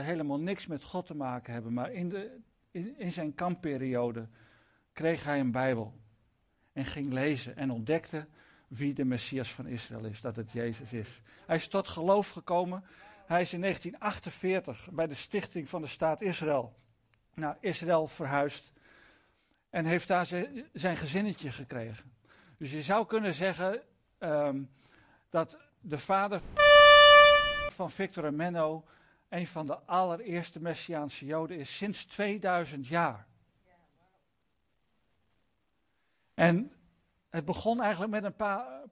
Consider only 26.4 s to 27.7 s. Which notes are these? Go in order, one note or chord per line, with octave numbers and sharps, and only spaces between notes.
D5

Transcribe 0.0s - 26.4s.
helemaal niks met God te maken hebben, maar in, de, in zijn kampperiode kreeg hij een Bijbel. En ging lezen en ontdekte wie de Messias van Israël is, dat het Jezus is. Hij is tot geloof gekomen. Hij is in 1948 bij de stichting van de staat Israël naar Israël verhuisd. En heeft daar zijn gezinnetje gekregen. Dus je zou kunnen zeggen um, dat de vader